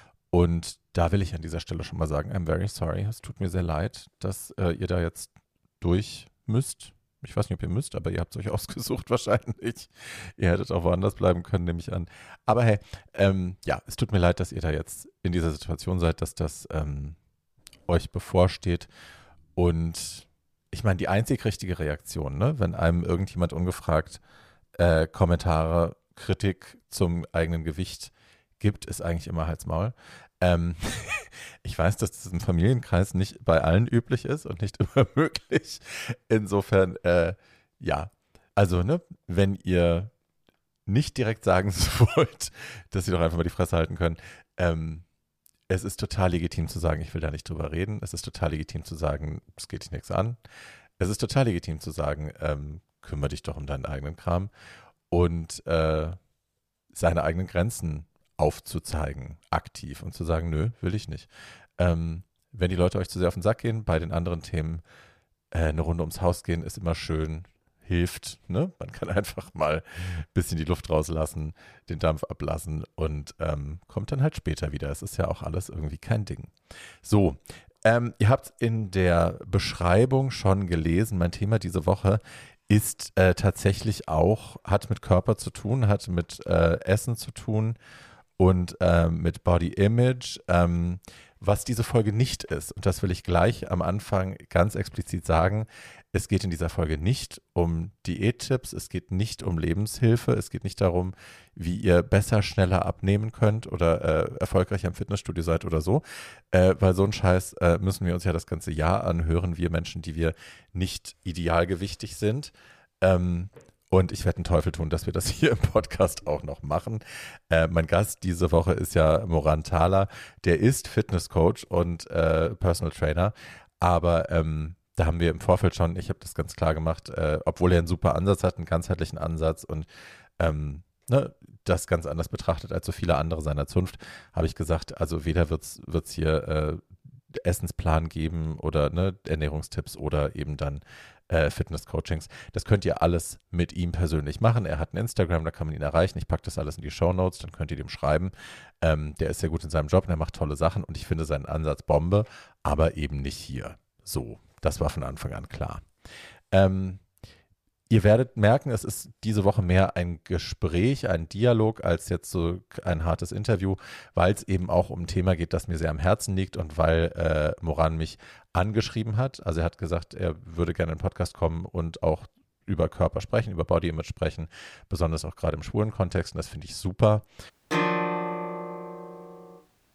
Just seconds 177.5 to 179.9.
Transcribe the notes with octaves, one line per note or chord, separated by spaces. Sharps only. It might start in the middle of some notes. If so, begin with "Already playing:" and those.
D#3 F3 F#3 D4